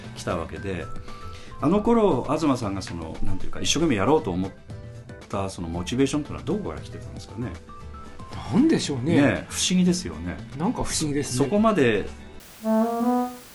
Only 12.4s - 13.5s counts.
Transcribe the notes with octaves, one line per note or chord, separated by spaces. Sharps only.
A3
A#3
B3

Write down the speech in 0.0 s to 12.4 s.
来たわけであの頃東さんがそのなんていうか一生懸命やろうと思ったそのモチベーションというのはどこから来てたんですかね？なんでしょうね。ね不思議ですよね。なんか不思議ですそねこまで